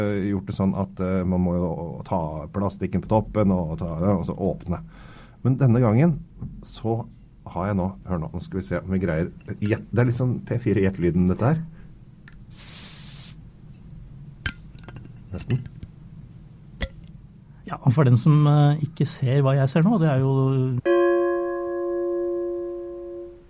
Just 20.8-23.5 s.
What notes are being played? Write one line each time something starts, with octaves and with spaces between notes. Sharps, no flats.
F4 C#5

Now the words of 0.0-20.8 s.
gjort det sånn at eh, man må jo ta plastikken på toppen og, ta, og så åpne. Men denne gangen så har jeg nå Hør nå, nå skal vi se om vi greier Det er litt sånn P4-gjettelyden, dette her. Nesten. Ja, For den som eh, ikke ser hva jeg ser nå, det er jo